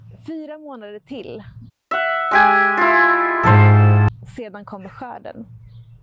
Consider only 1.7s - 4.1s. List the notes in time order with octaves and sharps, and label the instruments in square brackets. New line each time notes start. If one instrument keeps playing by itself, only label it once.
[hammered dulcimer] E5 F#5
G#3 G4 G#5
E4 F4
[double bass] G#2 [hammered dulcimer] A4 C5